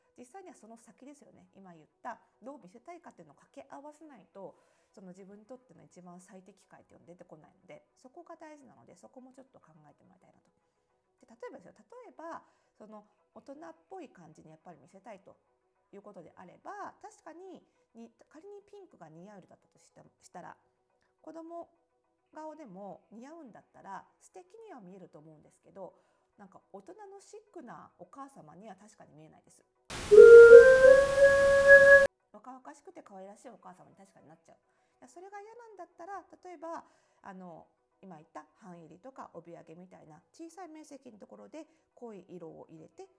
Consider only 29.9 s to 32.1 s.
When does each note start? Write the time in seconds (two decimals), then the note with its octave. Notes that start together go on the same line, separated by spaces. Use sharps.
30.11 G#4
30.17 A#4
30.51 C5
30.86 C#5
31.20 C#5